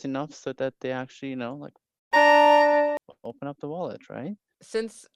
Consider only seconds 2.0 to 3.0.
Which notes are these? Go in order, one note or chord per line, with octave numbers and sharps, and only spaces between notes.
D4 A#5